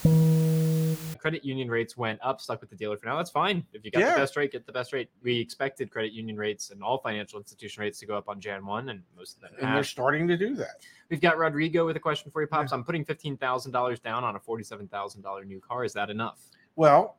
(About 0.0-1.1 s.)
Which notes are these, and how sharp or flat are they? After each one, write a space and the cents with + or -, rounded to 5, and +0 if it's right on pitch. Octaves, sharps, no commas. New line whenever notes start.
D#3 +45